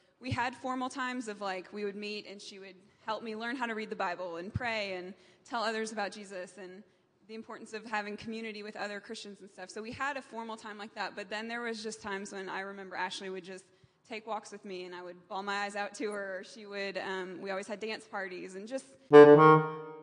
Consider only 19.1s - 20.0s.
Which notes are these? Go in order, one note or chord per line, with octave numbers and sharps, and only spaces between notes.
D3
D3
D#3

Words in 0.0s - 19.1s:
we had formal times of like, we would meet and she would help me learn how to read the Bible and pray and tell others about Jesus and the importance of having community with other Christians and stuff. So we had a formal time like that, but then there was just times when I remember Ashley would just take walks with me, and I would bawl my eyes out to her. She would. Um, we always had dance parties, and just